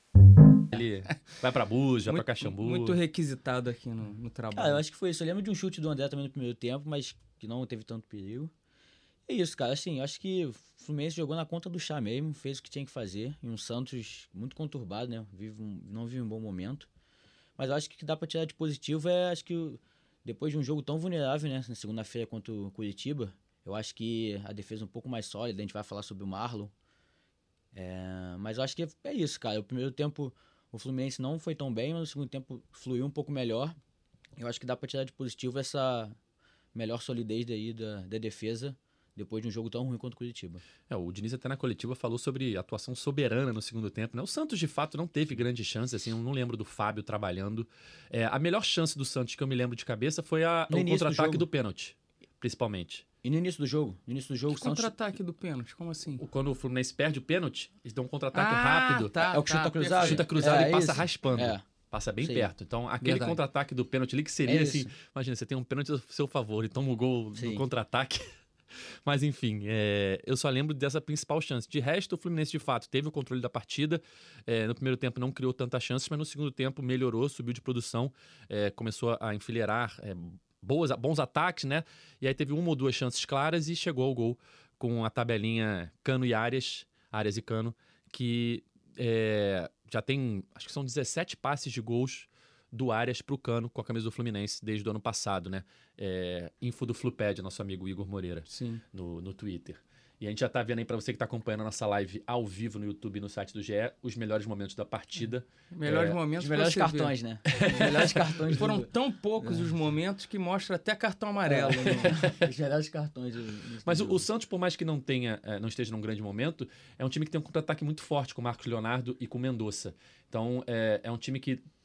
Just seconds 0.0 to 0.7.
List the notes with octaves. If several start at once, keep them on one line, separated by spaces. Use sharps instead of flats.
G2
D#3 G#3 C4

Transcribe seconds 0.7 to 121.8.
ele vai pra Búzios, vai pra Caxambu. Muito requisitado aqui no, no trabalho. Cara, eu acho que foi isso. Eu lembro de um chute do André também no primeiro tempo, mas que não teve tanto perigo. É isso, cara. Assim, acho que o Fluminense jogou na conta do chá mesmo, fez o que tinha que fazer. E um Santos muito conturbado, né? Vive um, não vive um bom momento. Mas acho que o que dá pra tirar de positivo é, acho que depois de um jogo tão vulnerável, né? Na segunda-feira contra o Curitiba, eu acho que a defesa é um pouco mais sólida. A gente vai falar sobre o Marlon. É, mas acho que é isso, cara. O primeiro tempo o Fluminense não foi tão bem, mas o segundo tempo fluiu um pouco melhor. Eu acho que dá pra tirar de positivo essa melhor solidez daí da, da defesa depois de um jogo tão ruim quanto o Curitiba. É, o Diniz até na coletiva falou sobre atuação soberana no segundo tempo. Né? O Santos, de fato, não teve grande chance, assim, eu não lembro do Fábio trabalhando. É, a melhor chance do Santos que eu me lembro de cabeça foi a, o contra-ataque do, do, pênalti, principalmente. E no início do jogo? No início do jogo, Santos... contra-ataque do pênalti? Como assim? Quando o Fluminense perde o pênalti, eles dão um contra-ataque ah, rápido. Tá, é o que tá, chuta cruzado? Chuta cruzado é, e passa isso. raspando. É. Passa bem Sim. perto. Então, aquele contra-ataque do pênalti ali que seria é assim. Imagina, você tem um pênalti a seu favor e toma o um gol Sim. no contra-ataque. Mas enfim, é, eu só lembro dessa principal chance. De resto, o Fluminense de fato teve o controle da partida. É, no primeiro tempo não criou tantas chances, mas no segundo tempo melhorou, subiu de produção, é, começou a enfileirar é, boas, bons ataques, né? E aí teve uma ou duas chances claras e chegou ao gol com a tabelinha Cano e Áreas, Áreas e Cano, que é, já tem, acho que são 17 passes de gols do Arias para o Cano com a camisa do Fluminense desde o ano passado, né? É, info do Fluped, nosso amigo Igor Moreira, Sim. No, no Twitter. E a gente já tá vendo aí para você que está acompanhando a nossa live ao vivo no YouTube e no site do GE, os melhores momentos da partida. Melhores é, momentos. Os melhores cartões, vê. né? Os melhores cartões. Foram tão poucos os momentos que mostra até cartão amarelo. É. Né? os melhores cartões. Mas o, o, Santos, por mais que não tenha, é, não esteja num grande momento, é um time que tem um contra-ataque muito forte com o Marcos Leonardo e com o Mendonça. Então é, é um time que